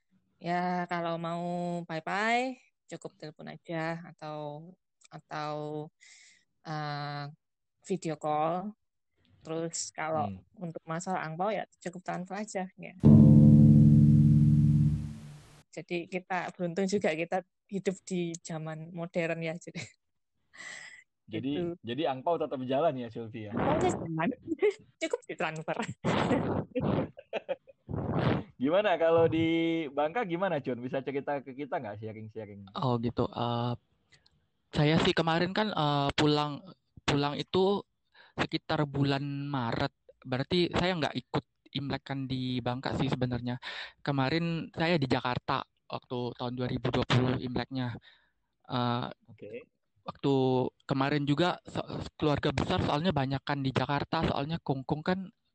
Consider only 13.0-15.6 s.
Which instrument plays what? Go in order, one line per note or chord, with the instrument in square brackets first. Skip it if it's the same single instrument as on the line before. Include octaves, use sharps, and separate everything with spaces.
[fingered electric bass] A1 D2 G#2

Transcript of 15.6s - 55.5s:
Jadi kita beruntung juga kita hidup di zaman modern ya. Jadi jadi gitu. jadi angpau tetap jalan ya Sylvia. jalan. cukup transfer. gimana kalau di Bangka gimana Cun? Bisa cerita ke kita nggak sharing-sharing? Oh gitu. Uh, saya sih kemarin kan uh, pulang pulang itu sekitar bulan Maret. Berarti saya nggak ikut Imlek kan di Bangka sih sebenarnya. Kemarin saya di Jakarta waktu tahun 2020 Imleknya. Uh, Oke. Okay. Waktu kemarin juga keluarga besar soalnya banyak kan di Jakarta, soalnya Kungkung kan